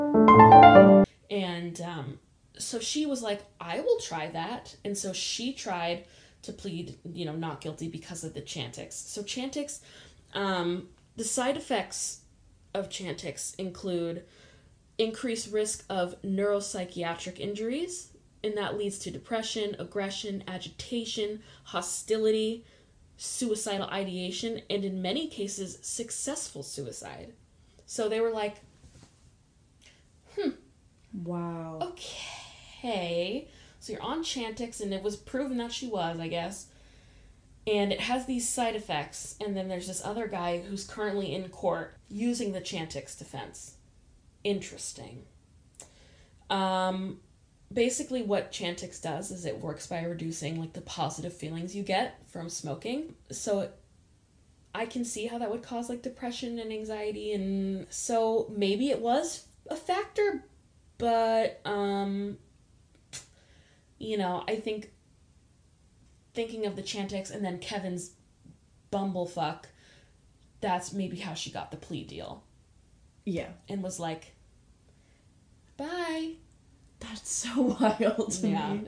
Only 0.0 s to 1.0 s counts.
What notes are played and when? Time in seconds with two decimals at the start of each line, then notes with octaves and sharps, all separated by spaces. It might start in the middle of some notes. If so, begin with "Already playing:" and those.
Already playing: D4
0.14 A3
0.28 C6
0.34 A2
0.39 A5
0.52 D4 G5
0.63 F5
0.75 G3 D5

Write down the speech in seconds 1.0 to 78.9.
And um, so she was like, I will try that. And so she tried to plead, you know, not guilty because of the Chantix. So Chantix, um, the side effects of Chantix include increased risk of neuropsychiatric injuries, and that leads to depression, aggression, agitation, hostility, suicidal ideation, and in many cases, successful suicide. So they were like, hmm. Wow. okay, so you're on Chantix, and it was proven that she was, I guess. And it has these side effects, and then there's this other guy who's currently in court using the Chantix defense. Interesting. Um, basically, what Chantix does is it works by reducing like the positive feelings you get from smoking. So it, I can see how that would cause like depression and anxiety, and so maybe it was a factor, but um, you know, I think thinking of the Chantix and then Kevin's bumblefuck, that's maybe how she got the plea deal Yeah. and was like, bye. That's so wild to Yeah, me.